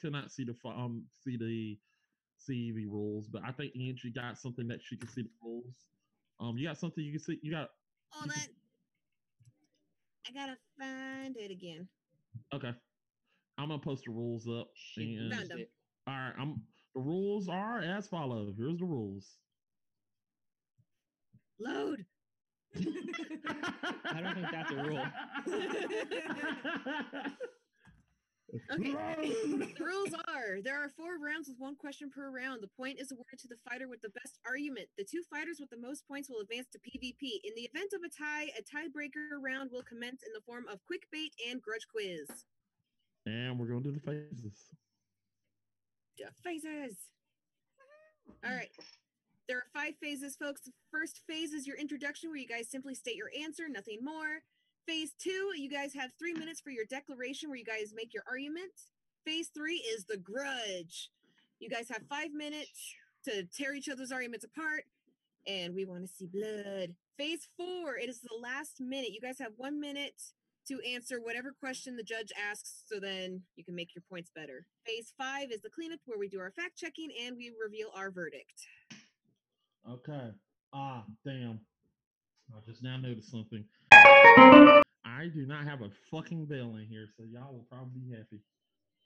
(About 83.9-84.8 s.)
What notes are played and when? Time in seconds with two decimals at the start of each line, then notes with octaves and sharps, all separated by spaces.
83.92 G#5
84.05 C#5
84.24 A#4
84.37 C4
84.52 D4
84.67 D5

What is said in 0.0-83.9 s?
cannot see the fi- um see the see the rules, but I think Angie got something that she can see the rules. Um you got something you can see you got Hold on. I gotta find it again. okay. I'm gonna post the rules up. she and- Found 'em. it. All right, I'm the rules are as follow. Here's the rules. Load. I don't think that's a rule. Okay. the rules are there are four rounds with one question per round. The point is awarded to the fighter with the best argument. The two fighters with the most points will advance to PvP. In the event of a tie, a tiebreaker round will commence in the form of quick bait and grudge quiz. and we're gonna do the phases. Yeah, Phases. All right. There are five phases, folks. The first phase is your introduction, where you guys simply state your answer, nothing more. Phase two, you guys have three minutes for your declaration, where you guys make your argument. Phase three is the grudge. You guys have five minutes to tear each other's arguments apart, and we want to see blood. Phase four, it is the last minute. You guys have one minute to answer whatever question the judge asks, so then you can make your points better. Phase five is the cleanup, where we do our fact checking and we reveal our verdict. Okay. Ah, damn. I just now noticed something.